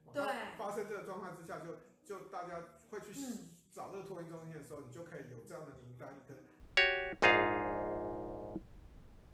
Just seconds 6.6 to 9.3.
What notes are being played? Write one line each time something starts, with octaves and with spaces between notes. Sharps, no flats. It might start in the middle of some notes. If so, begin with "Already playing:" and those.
F#4 G4 C#5
A#1 G#2 D#4 F4 G#4 F5